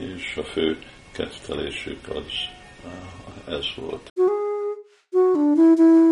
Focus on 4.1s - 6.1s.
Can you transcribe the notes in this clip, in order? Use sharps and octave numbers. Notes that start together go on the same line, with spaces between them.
F#4
G#4
F#4
D4
E4
E4